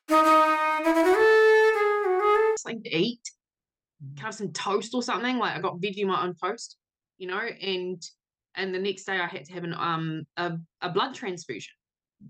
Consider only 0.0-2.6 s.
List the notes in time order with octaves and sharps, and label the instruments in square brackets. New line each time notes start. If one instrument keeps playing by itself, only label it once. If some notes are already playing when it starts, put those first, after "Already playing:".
[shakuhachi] D#4
D#4
E4
E4
F#4
A4
G#4
F#4
G#4
A4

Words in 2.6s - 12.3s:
something to eat? Can I have some toast or something? Like I got Vegemite on toast, you know, and and the next day I had to have an um a, a blood transfusion